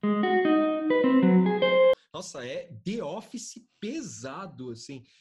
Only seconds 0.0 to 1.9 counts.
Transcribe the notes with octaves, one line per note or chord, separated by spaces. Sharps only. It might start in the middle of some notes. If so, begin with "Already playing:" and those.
G#3
F#4
D#4
B4
C4
F#3
G#4
C5